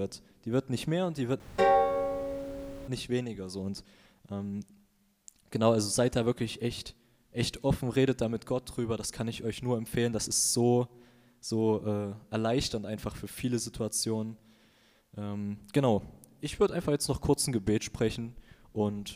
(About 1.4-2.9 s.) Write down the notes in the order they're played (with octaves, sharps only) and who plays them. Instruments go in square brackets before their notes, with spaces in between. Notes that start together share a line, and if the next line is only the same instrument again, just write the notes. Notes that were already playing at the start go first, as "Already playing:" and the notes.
[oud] C#4 G4 A#4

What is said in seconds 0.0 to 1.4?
wird. Die wird nicht mehr und die wird